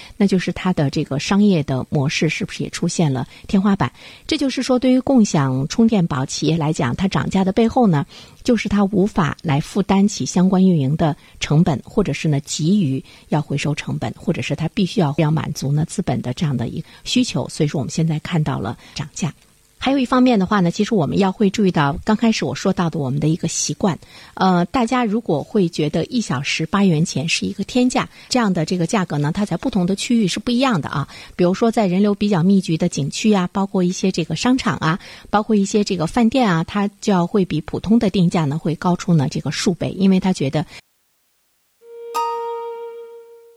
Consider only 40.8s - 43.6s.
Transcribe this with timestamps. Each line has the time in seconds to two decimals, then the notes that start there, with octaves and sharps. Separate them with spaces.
41.86 A#4
42.15 A#5 D#6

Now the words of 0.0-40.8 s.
那就是它的这个商业的模式是不是也出现了天花板？这就是说，对于共享充电宝企业来讲，它涨价的背后呢。那，就是他无法来负担起相关运营的成本，或者是呢急于要回收成本，或者是他必须要要满足呢资本的这样的一个需求，所以说我们现在看到了涨价。还有一方面的话呢，其实我们要会注意到，刚开始我说到的我们的一个习惯，呃，大家如果会觉得一小时八元钱是一个天价，这样的这个价格呢，它在不同的区域是不一样的啊。比如说在人流比较密集的景区啊，包括一些这个商场啊，包括一些这个饭店啊，它就要会比普通的定价呢会高出呢这个数倍，因为他觉得